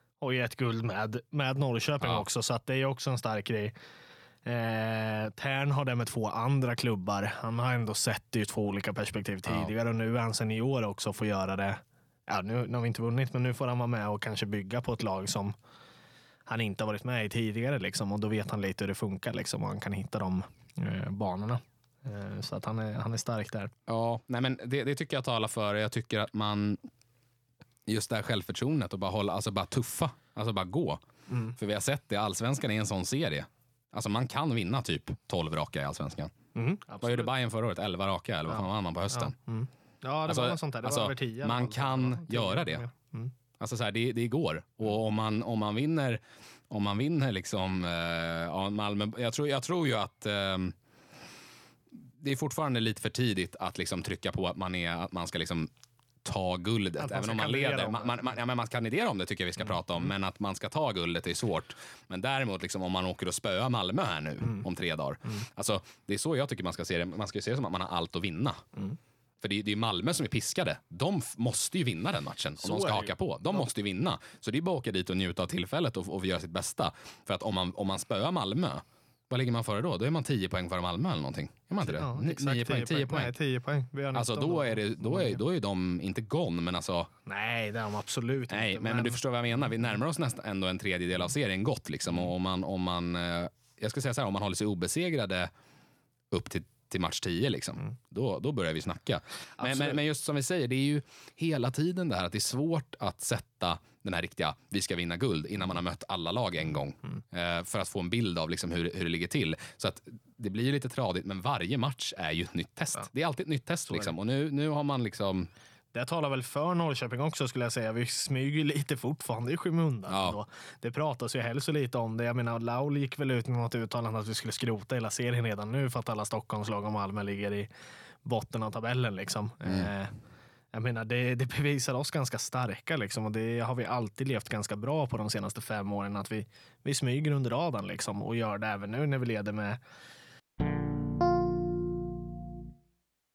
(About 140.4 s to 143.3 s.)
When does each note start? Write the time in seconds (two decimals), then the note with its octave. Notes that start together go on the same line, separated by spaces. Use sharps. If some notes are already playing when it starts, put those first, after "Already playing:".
140.60 A#1 D3
141.21 F4